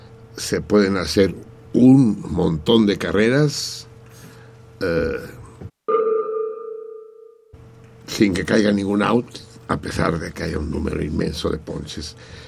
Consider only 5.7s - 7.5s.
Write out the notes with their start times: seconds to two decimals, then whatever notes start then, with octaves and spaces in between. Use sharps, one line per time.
5.88 A4 A#4